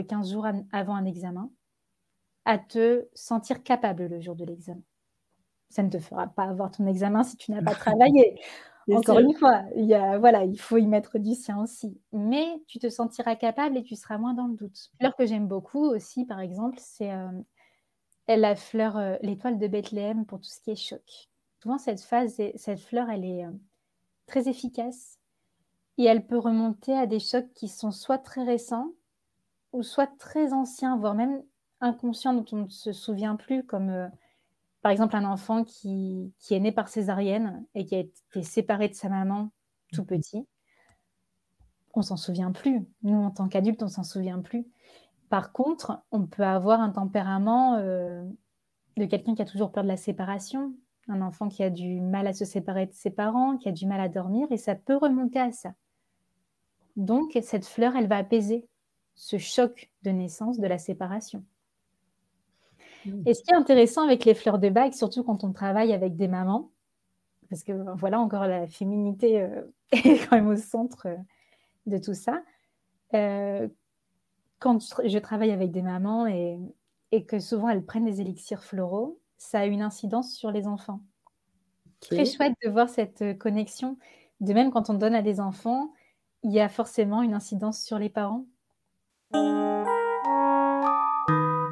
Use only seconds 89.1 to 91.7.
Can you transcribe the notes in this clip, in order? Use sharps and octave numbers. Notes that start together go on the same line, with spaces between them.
G#3 D4 D#5 G5
A#4 G5 B5
C#4 A#5
A5 D6 D#6
D#3 B4 D#6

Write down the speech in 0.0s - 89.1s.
15 jours avant un examen, à te sentir capable le jour de l'examen. Ça ne te fera pas avoir ton examen si tu n'as pas travaillé. Encore une fois, il, y a, voilà, il faut y mettre du sien aussi. Mais tu te sentiras capable et tu seras moins dans le doute. Fleur que j'aime beaucoup aussi, par exemple, c'est euh, la fleur, euh, l'étoile de Bethléem pour tout ce qui est choc. Souvent, cette phase, cette fleur, elle est euh, très efficace et elle peut remonter à des chocs qui sont soit très récents ou soit très anciens, voire même inconscients dont on ne se souvient plus, comme par exemple un enfant qui, qui, est né par césarienne et qui a été séparé de sa maman tout mhm. petit. On s'en souvient plus. Nous, en tant qu'adultes, on s'en souvient plus. Par contre, on peut avoir un tempérament euh, de quelqu'un qui a toujours peur de la séparation, un enfant qui a du mal à se séparer de ses parents, qui a du mal à dormir, et ça peut remonter à ça. Donc, cette fleur, elle va apaiser ce choc de naissance de la séparation. Et ce qui est intéressant avec les fleurs de bague, surtout quand on travaille avec des mamans, parce que voilà encore la féminité euh, est quand même au centre euh, de tout ça, quand je travaille avec des mamans et, que souvent elles prennent des élixirs floraux, ça a une incidence sur les enfants. Très chouette de voir cette connexion. De même, quand on donne à des enfants, il y a forcément une incidence sur les parents.